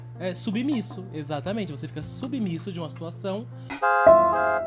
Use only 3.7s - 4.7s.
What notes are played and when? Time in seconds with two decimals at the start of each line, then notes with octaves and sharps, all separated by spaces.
3.82 G#4 C5 F5
4.07 F4 E5
4.32 G#4 C5 F5